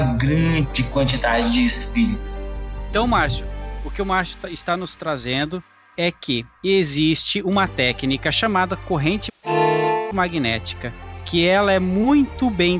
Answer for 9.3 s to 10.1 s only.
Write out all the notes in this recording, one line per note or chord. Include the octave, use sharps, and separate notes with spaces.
D#3 A3 F4 A5